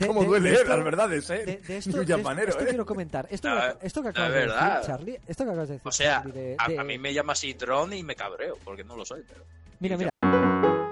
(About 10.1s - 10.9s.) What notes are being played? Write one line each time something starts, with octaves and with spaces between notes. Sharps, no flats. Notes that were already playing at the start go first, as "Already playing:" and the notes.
F#2
B4
F#2
E3 G#4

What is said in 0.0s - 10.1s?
¿Cómo de- duele, de eh? esto- Las verdades, eh. de, de esto, New de esto- Japanero, esto eh. quiero comentar. Esto, La- esto que acabas de decir, Charlie. Esto que acabas de decir, O sea, Charlie, de- a, de- a mí me llama así drone y me cabreo, porque no lo soy, pero... Mira, mira.